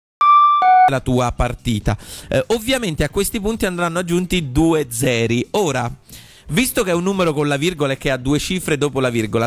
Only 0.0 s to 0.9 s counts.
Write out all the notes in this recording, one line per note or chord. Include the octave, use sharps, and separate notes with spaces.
D6
F#5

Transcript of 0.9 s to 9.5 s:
la tua partita. Eh, ovviamente a questi punti andranno aggiunti due zeri. Ora, visto che è un numero con la virgola e che ha due cifre dopo la virgola,